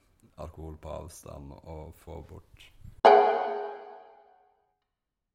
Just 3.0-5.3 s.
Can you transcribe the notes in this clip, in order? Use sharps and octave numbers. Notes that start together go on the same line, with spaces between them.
G#4 F#5 G5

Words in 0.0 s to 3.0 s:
alkohol på avstand og få bort